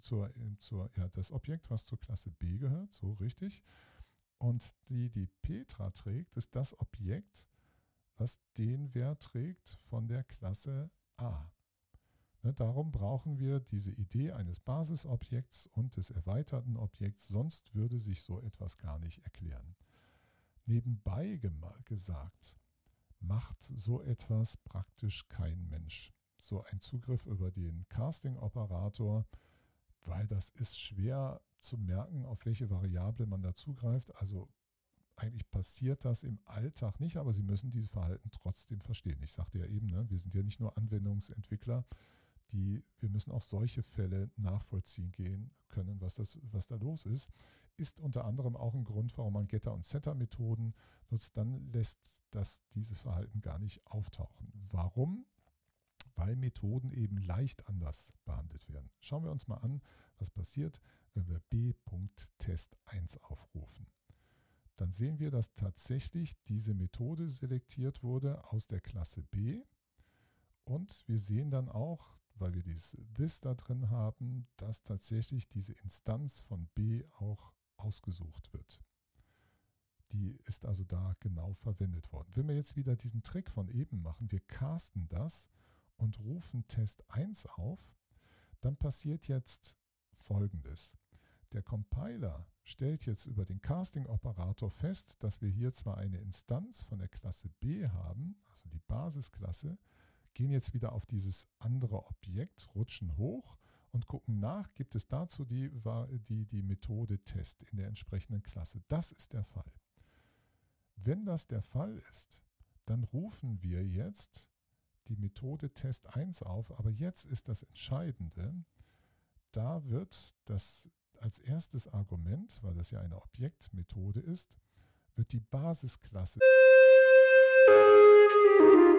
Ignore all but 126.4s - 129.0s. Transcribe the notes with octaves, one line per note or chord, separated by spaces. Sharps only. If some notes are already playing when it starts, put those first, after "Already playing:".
Already playing: C5
G#4
G#4
G4
D#4
G4
F4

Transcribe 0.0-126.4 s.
zur, zur, ja, das Objekt, was zur Klasse B gehört, so richtig. Und die, die Petra trägt, ist das Objekt, was den Wert trägt von der Klasse A. Ne, darum brauchen wir diese Idee eines Basisobjekts und des erweiterten Objekts, sonst würde sich so etwas gar nicht erklären. Nebenbei gesagt, macht so etwas praktisch kein Mensch. So ein Zugriff über den Casting-Operator, weil das ist schwer zu merken, auf welche Variable man da zugreift. Also eigentlich passiert das im Alltag nicht, aber Sie müssen dieses Verhalten trotzdem verstehen. Ich sagte ja eben, ne, wir sind ja nicht nur Anwendungsentwickler, die, wir müssen auch solche Fälle nachvollziehen gehen können, was, das, was da los ist, ist unter anderem auch ein Grund, warum man Getter- und Setter-Methoden nutzt. Dann lässt das dieses Verhalten gar nicht auftauchen. Warum? Weil Methoden eben leicht anders behandelt werden. Schauen wir uns mal an, was passiert, wenn wir b.test1 aufrufen. Dann sehen wir, dass tatsächlich diese Methode selektiert wurde aus der Klasse B. Und wir sehen dann auch, weil wir dieses this da drin haben, dass tatsächlich diese Instanz von B auch ausgesucht wird. Die ist also da genau verwendet worden. Wenn wir jetzt wieder diesen Trick von eben machen, wir casten das und rufen Test 1 auf, dann passiert jetzt Folgendes. Der Compiler stellt jetzt über den Casting-Operator fest, dass wir hier zwar eine Instanz von der Klasse B haben, also die Basisklasse, gehen jetzt wieder auf dieses andere Objekt, rutschen hoch und gucken nach, gibt es dazu die, die, die Methode Test in der entsprechenden Klasse. Das ist der Fall. Wenn das der Fall ist, dann rufen wir jetzt die Methode Test 1 auf. Aber jetzt ist das Entscheidende, da wird das als erstes Argument, weil das ja eine Objektmethode ist, wird die Basisklasse